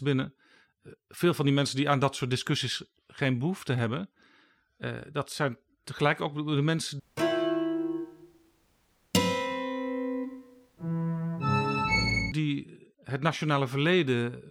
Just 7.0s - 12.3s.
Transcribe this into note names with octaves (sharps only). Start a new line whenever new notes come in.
D#3 E4 F4
C4 B4
E3
G#2 C#3 A5 E6
A1 F#2 C#7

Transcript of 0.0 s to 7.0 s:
binnen. eh, veel van die mensen die aan dat soort discussies geen behoefte hebben. dat zijn tegelijk ook de mensen